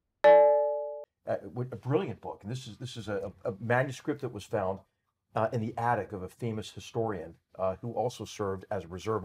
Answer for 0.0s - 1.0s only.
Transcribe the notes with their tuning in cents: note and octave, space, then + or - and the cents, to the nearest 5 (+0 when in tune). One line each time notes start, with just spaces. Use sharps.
A4 +0 D5 +0 G#5 +35